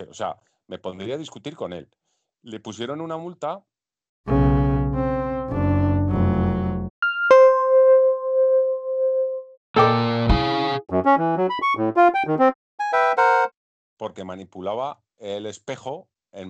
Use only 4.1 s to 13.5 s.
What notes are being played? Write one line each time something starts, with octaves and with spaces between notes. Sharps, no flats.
B1 C#3
C4
F#1 D4
F1 F#3
F6
C5
A#2 A#3 A4 G5 D6
E4 G#4 F5 G#5
F#2
C#4
E3
F#3
B5
C#6
A2
F4
G5
D#3
C4
G#5
B4 E5 G5
A#4 C5 F#5